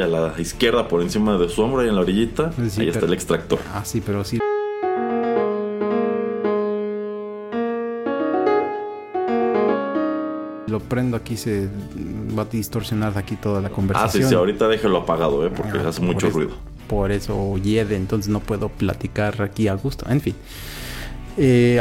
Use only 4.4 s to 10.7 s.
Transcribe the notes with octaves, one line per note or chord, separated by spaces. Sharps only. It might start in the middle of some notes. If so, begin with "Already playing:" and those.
Already playing: G#4
F#4
A#3
A#3
A#3
G#3
G#3
A#3
G#3
A#3
C#4
D#4
F#4
G#4
G#4
F#4
A#3
F#4
G#3
C#4
D#4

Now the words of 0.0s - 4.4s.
a la izquierda por encima de su hombro y en la orillita, Sí, ahí está el extractor. Ah, sí, pero si